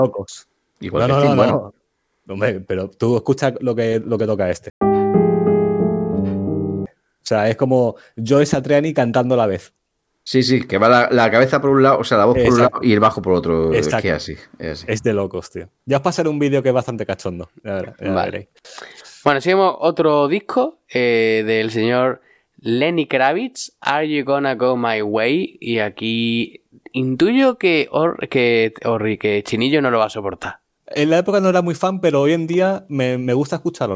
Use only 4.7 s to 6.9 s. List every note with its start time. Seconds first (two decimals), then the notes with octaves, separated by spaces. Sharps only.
4.81 G#2 G4
5.14 F3 A3 G#4
5.47 G#2 G#4
5.80 F3 A3
6.13 G2
6.46 D#3 G3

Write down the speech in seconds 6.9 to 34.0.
O sea, es como Joe Satriani cantando a la vez. Sí, sí, que va la, la cabeza por un lado, o sea, la voz por un lado y el bajo por otro. Es Exacto. que así, es así. Es de locos, tío. Ya os pasaré un vídeo que es bastante cachondo. Ya verá- ya Vale. veréis. Bueno, seguimos otro disco eh, del señor Lenny Kravitz, Are You Gonna Go My Way? Y aquí intuyo que, Or- que, Orri, que Chinillo no lo va a soportar. En la época no era muy fan, pero hoy en día me, me gusta escucharlo,